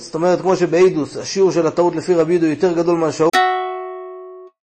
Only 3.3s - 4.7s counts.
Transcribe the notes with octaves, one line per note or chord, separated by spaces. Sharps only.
F#4 E5